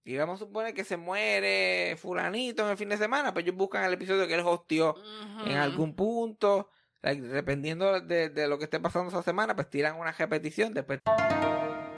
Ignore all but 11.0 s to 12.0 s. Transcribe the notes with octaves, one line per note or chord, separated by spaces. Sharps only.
A3
F4
D#4
A#4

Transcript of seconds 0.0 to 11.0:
Y vamos a suponer que se muere fulanito en el fin de semana, pues ellos buscan el episodio que él hostió en algún punto. like, dependiendo de, de lo que esté pasando esa semana, pues tiran una repetición, después